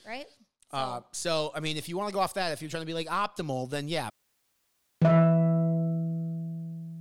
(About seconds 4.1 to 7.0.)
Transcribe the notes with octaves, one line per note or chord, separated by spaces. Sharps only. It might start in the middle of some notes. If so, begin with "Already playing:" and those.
E3 E5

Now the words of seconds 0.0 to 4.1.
right? Uh, so I mean, if you want to go off that, if you're trying to be like optimal, then yeah.